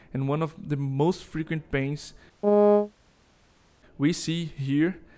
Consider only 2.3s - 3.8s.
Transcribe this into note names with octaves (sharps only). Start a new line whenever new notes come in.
G#3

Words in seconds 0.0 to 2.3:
And one of the most frequent pains